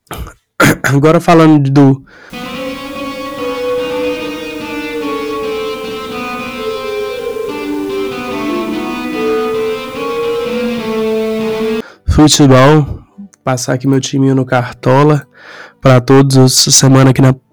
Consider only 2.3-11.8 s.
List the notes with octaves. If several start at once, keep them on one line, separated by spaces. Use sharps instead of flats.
B3
C4
C#4 C5
C#4
C#4 B4
D#4
D4
D#4
D#4 A#4
D4
A#4
C#4 A4
C4
C4
B3
C4
A4
G#4
B4
A#4
A4
G#4
D4 G4
C4
B3
A3 D4
F4
E4
B3 D#4
B3 A4
C4
C#4 A#4
C4
B4
A3
A#3
A#3
A3 A4
G#3
A3
A#3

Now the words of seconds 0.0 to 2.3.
Agora falando do